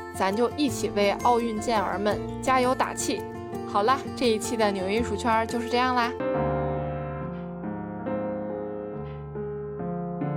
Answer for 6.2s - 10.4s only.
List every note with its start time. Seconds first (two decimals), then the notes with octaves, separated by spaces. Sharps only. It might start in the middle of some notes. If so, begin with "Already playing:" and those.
Already playing: C3 G3 C4 D4 D#4
6.34 D2 A#3
6.77 C3
7.21 F3
7.63 G#2
7.99 A#3
8.06 G#2 C4
8.50 G#3
8.93 D2
9.35 G#3
9.79 F3
10.21 D3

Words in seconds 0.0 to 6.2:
咱就一起为奥运健儿们加油打气！好啦，这一期的纽约艺术圈就是这样啦。